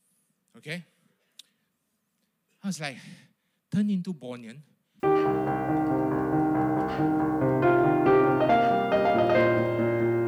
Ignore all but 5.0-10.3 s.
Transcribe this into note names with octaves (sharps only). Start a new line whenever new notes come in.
D#3 G4
C2
C2
D#3
C3
C2
D#3
C2
C2
D#3
C2
C3
C3 F4
D#3
C3 G4
C3
D#5
A#3 F5
G3
G3 D#5
F5
A#2 D#5
D#5
A#2 C5
A#2
A#2
A#2